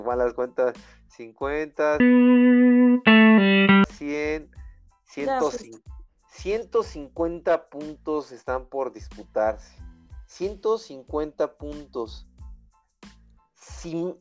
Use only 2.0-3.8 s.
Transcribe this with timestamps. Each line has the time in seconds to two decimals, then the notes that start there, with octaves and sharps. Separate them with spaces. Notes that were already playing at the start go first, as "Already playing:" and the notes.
Already playing: B3
3.07 A3
3.38 G3
3.69 G3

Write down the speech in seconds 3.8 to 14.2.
100, Ya, pues. 150, 150 puntos están por disputarse. 150 puntos. Si